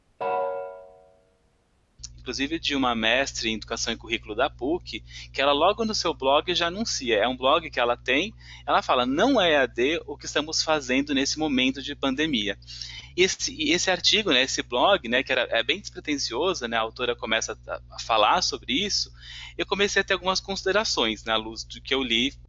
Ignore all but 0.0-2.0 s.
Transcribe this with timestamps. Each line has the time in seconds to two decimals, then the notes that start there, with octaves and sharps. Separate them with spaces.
0.21 A#4 C#5 E5 F#5 A5 B5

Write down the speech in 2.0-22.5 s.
inclusive de uma mestre em educação e currículo da PUC, que ela logo no seu blog já anuncia, é um blog que ela tem, ela fala, não é AD o que estamos fazendo nesse momento de pandemia. E esse, esse artigo, né, esse blog, né, que era, é bem despretensioso, né, a autora começa a, a falar sobre isso, eu comecei a ter algumas considerações na né, luz do que eu li